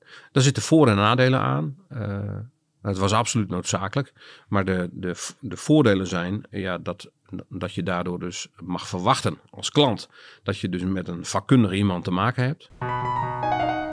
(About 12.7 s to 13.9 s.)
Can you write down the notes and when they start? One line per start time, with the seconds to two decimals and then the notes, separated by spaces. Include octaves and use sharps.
12.81 B2
12.89 B5
13.02 B2 B5
13.16 A#5
13.23 B2
13.43 D#4 G#5
13.52 F#5
13.60 D#4 F5
13.69 F#5